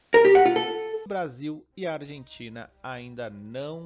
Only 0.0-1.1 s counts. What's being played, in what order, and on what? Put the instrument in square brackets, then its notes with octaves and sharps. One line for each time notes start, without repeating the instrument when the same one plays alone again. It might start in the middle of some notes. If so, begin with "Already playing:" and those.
[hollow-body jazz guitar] A#4
G4
F#5
F4
A4